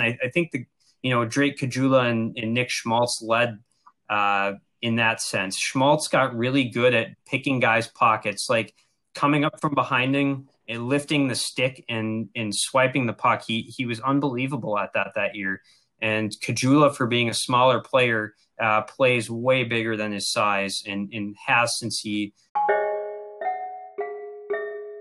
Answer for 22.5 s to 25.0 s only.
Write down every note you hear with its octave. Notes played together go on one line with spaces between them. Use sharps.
G#5 C#6
G#4 C5 C#5 D#5 E5 G5
E5 F#5
G#4 F5
G#4 E5